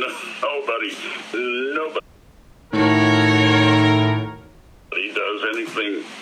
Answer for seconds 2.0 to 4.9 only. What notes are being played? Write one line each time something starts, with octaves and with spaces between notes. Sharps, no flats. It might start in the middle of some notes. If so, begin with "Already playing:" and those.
A2 D#3 F#4 A#4 C#5